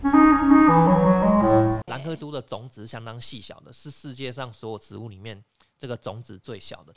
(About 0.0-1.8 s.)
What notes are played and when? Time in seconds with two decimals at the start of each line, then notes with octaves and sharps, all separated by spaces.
0.04 C#4
0.13 D#4
0.32 C#4
0.50 D#4
0.68 E3
0.87 F#3
1.05 F#3
1.23 G#3
1.42 A2